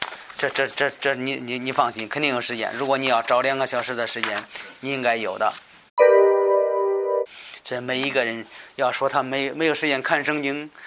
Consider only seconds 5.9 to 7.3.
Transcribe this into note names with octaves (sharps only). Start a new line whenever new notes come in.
G4 A#4 B4 D5 D#5 B5